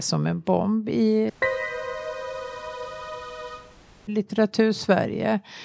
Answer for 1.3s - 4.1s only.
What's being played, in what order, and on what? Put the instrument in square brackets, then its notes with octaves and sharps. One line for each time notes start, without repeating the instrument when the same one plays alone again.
[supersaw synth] B4 D#5 [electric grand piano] C5 A#6 B6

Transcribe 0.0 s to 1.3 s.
som en bomb i